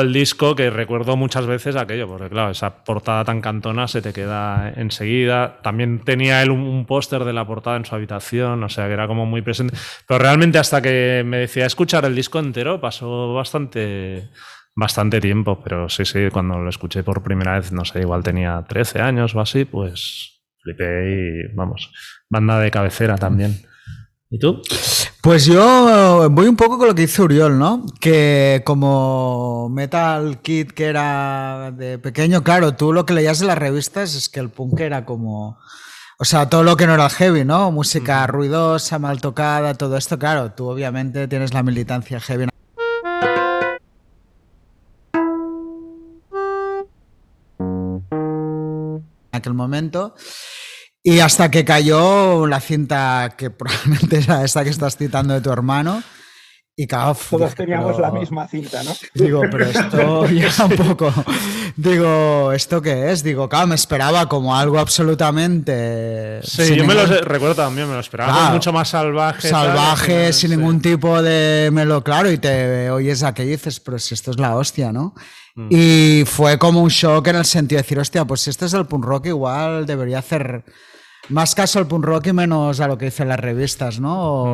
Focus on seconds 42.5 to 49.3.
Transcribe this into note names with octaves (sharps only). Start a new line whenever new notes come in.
A#4
F4
B3 B4
C5
B4
E4
G4
F#2
D#3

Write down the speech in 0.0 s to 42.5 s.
el disco, que recuerdo muchas veces aquello, porque claro, esa portada tan cantona se te queda enseguida. También tenía él un, póster de la portada en su habitación, o sea que era como muy presente. Pero realmente hasta que me decía escuchar el disco entero, pasó bastante bastante tiempo, pero sí, sí, cuando lo escuché por primera vez, no sé, igual tenía 13 años o así, pues flipé y vamos, banda de cabecera también. ¿Y tú? Pues yo voy un poco con lo que dice Uriol, ¿no? Que como Metal Kid que era de pequeño, claro, tú lo que leías en las revistas es que el punk era como... O sea, todo lo que no era heavy, ¿no? Música ruidosa, mal tocada, todo esto, claro, tú obviamente tienes la militancia heavy en